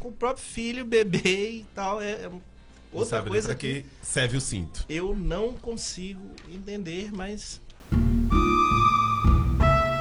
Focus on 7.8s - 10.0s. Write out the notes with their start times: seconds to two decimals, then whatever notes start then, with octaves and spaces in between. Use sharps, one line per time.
7.92 D#1 A#3
8.32 D#4 F4 D6 D#6
8.71 A2
9.24 B1 E2
9.60 C#3 E5